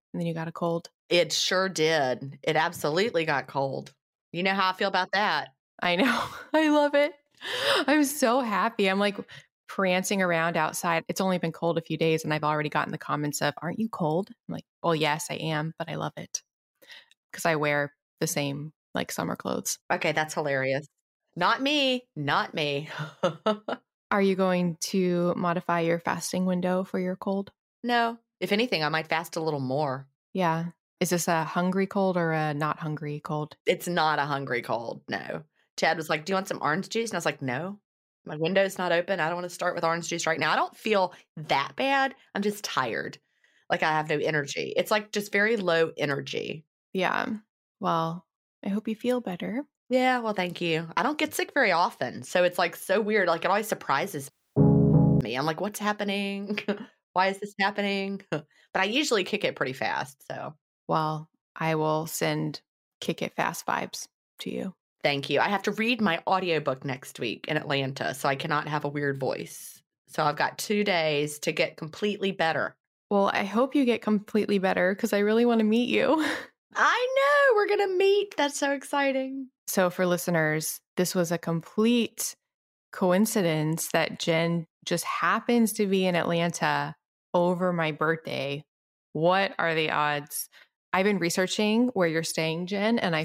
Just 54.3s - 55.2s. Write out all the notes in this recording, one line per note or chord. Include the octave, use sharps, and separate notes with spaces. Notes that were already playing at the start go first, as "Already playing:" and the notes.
E2 C#3 G#3
E2 C#3 G#3